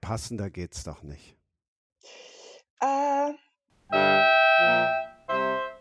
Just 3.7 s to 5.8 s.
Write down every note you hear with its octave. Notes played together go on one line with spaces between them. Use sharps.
G2 D3 G3 E5 G5
A#2 F3
C3 G3 C5 E5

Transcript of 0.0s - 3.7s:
Passender geht's doch nicht. Äh,